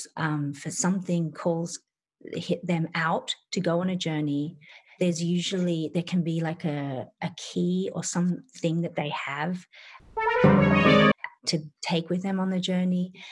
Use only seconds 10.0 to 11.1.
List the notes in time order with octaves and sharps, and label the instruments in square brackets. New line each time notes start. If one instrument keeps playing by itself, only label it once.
[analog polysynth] A4
A#4
B4
[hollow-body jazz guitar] F2 D3 G3 [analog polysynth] C5
[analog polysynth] C#5
D#5
C#5
[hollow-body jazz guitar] D#3 G#3 C4 D#4 [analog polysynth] D5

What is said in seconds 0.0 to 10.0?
um, for something calls hit them out to go on a journey there's usually there can be like a, a key or something that they have